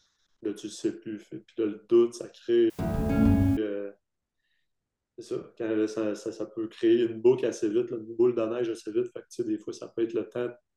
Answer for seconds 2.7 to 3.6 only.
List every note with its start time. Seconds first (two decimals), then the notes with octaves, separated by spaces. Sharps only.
2.79 D2 E3
2.94 C#3
3.09 A2 C#4
3.25 G2